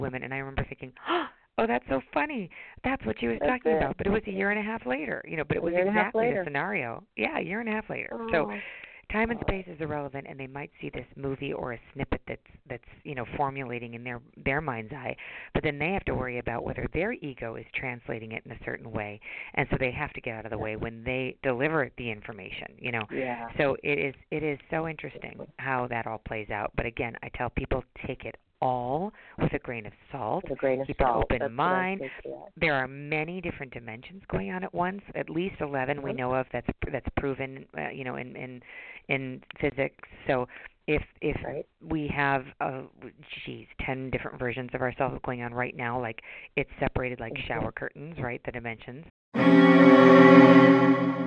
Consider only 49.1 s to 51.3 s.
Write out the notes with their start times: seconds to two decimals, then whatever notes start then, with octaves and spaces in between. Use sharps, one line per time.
49.35 C3 F3 C#4